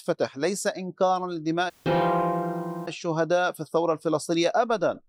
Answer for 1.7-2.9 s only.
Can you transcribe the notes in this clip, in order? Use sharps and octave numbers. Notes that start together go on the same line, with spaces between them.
E3 F3 G3 D#4